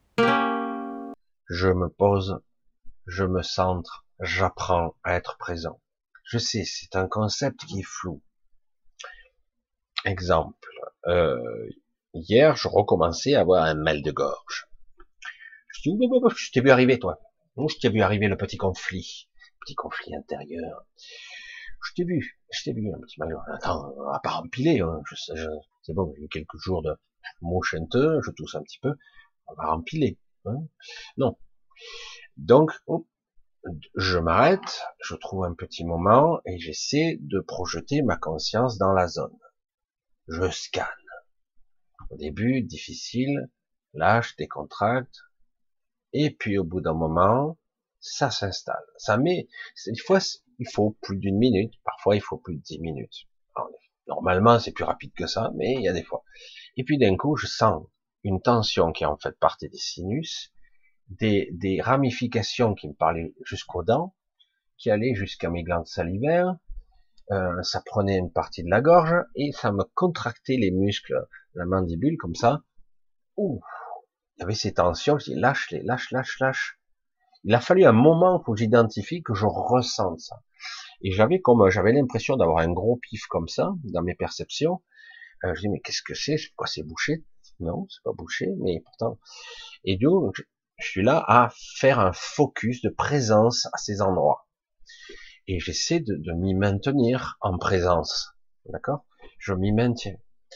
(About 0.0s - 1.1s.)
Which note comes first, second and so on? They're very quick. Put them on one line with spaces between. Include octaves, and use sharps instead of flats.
A#3 G4 C#4